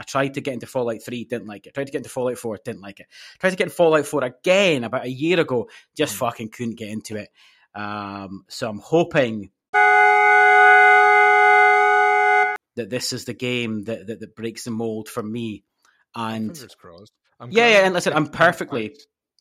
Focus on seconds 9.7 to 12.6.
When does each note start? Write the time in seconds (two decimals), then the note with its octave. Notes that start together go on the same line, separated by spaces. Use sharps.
9.74 G#4 F#5